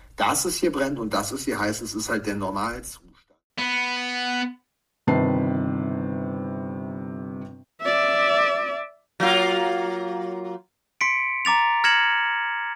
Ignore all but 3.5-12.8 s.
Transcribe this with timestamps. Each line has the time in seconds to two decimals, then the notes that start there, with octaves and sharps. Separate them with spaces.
3.59 B3
5.07 G1 C3 D#3 B4 A5 C7
7.82 D5 E5
9.20 F#3 A#3 F4
11.01 C6 B6 C#7 D7
11.45 A#5 D6 A6 F7
11.84 F6 G#6 A#6 C#7 E7 F#7